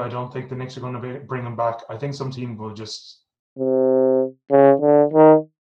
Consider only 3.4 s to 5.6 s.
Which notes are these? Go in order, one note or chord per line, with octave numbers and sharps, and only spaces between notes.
C3
C#3
D3
D#3